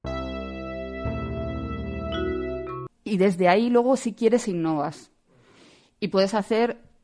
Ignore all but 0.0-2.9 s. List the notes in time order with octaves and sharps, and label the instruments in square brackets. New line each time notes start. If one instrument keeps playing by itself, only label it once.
[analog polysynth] C2 E5
[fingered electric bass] D#2 A#2 A3
[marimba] E4 F#4
C3 C#6